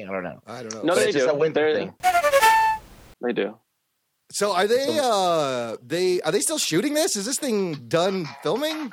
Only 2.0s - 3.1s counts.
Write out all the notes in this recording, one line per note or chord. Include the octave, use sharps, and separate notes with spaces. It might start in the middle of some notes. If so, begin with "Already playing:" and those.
F#5
F5
D5
C#5
A5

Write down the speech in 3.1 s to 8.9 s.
They do. So are they uh they are they still shooting this? Is this thing done filming?